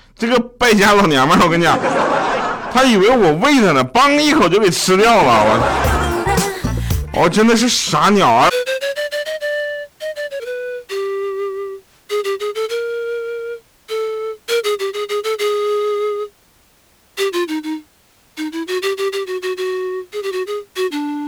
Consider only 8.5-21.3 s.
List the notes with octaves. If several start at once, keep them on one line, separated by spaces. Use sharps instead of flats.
B4
C5
C#5
D5
D5
D#5
D5
D#5
D5
C#5
A#4
B4
G4
G#4
G4
G#4
A4
A#4
A4
A#4
G#4
G4
G#4
G#4
A4
G#4
G4
F4
D#4
D#4
D#4
E4
F#4
G4
G4
G4
F#4
F#4
F#4
G#4
G4
F#4
G#4
F#4
D4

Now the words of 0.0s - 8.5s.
这个败家老娘们儿，我跟你讲。他以为我喂他呢，嘣一口就给吃掉了。我，哦真的是傻鸟啊！